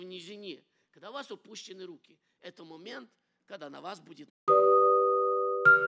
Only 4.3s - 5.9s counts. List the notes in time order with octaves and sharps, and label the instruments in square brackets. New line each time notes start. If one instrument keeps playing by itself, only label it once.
[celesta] G4 B4 D5 D#6
F6